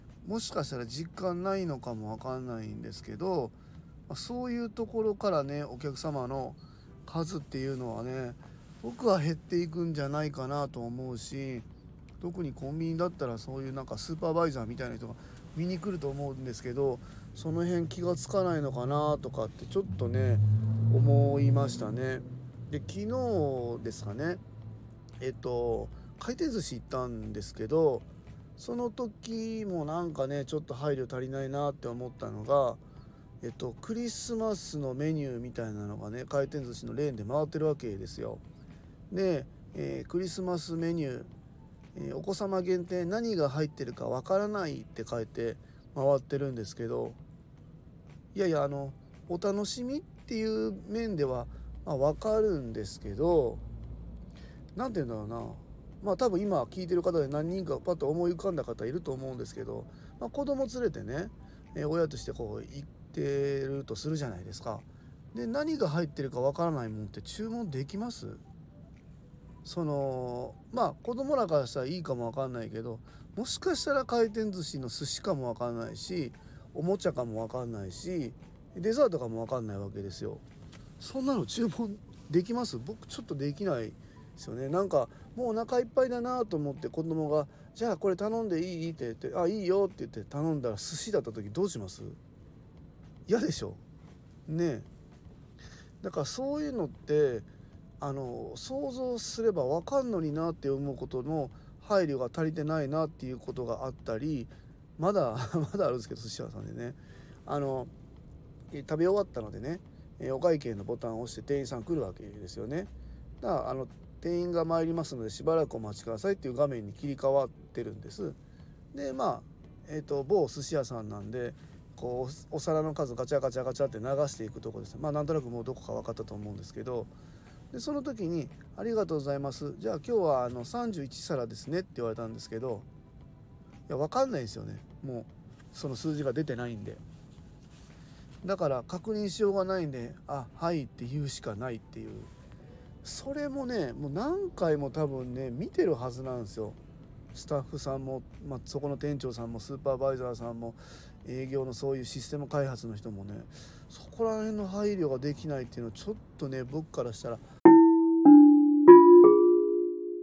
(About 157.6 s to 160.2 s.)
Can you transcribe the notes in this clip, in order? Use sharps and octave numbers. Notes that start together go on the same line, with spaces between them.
E4
D4
F4
G#4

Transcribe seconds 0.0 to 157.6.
もしかしたら実感ないのかも分かんないんですけどそういうところからねお客様の数っていうのはね僕は減っていくんじゃないかなと思うし特にコンビニだったらそういうなんかスーパーバイザーみたいな人が見に来ると思うんですけどその辺気が付かないのかなとかってちょっとね思いましたね。で昨日ですかねえっと回転寿司行ったんですけどその時もなんかねちょっと配慮足りないなって思ったのがえっとクリスマスのメニューみたいなのがね回転寿司のレーンで回ってるわけですよ。で、えー、クリスマスメニューえー、お子様限定何が入ってるかわからないって書いて回ってるんですけどいやいやあのお楽しみっていう面では、まあ、分かるんですけど何て言うんだろうなまあ多分今聞いてる方で何人かパッと思い浮かんだ方いると思うんですけど、まあ、子供連れてね、えー、親としてこう行ってるとするじゃないですか。で何が入ってるかわからないもんって注文できます？そのまあ子供らからしたらいいかもわかんないけどもしかしたら回転寿司の寿司かもわかんないしおもちゃかも分かんないしデザートかも分かんないわけですよ。そんなの注文できます？僕ちょっとできない。ですよね。なんかもうお腹いっぱいだなと思って子供が「じゃあこれ頼んでいい?」って言って「あいいよ」って言って頼んだら寿司だった時どうします？嫌でしょ？ねだからそういうのってあの想像すれば分かんのになって思うことの配慮が足りてないなっていうことがあったりまだまだあるんですけど寿司屋さんでね。あの食べ終わったのでねお会計のボタンを押して店員さん来るわけですよね。だからあの店員が参りますのでしばらくお待ちくださいっていう画面に切り替わってるんです。でまあ、えーと、某寿司屋さんなんでこうお皿の数ガチャガチャガチャって流していくとこです。まあなんとなくもうどこか分かったと思うんですけど。でその時に「ありがとうございます。じゃあ今日はあの31皿ですね」って言われたんですけど いや分かんないですよね。もうその数字が出てないんで。だから確認しようがないんで「あはい」って言うしかないっていう。それもねもう何回も多分ね見てるはずなんですよスタッフさんも、まあ、そこの店長さんもスーパーバイザーさんも営業のそういうシステム開発の人もねそこら辺の配慮ができないっていうのはちょっとね僕からしたら